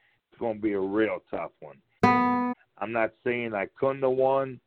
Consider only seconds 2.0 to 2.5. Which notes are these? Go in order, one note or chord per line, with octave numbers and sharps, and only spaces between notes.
B3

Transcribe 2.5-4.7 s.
I'm not saying I couldn't have won.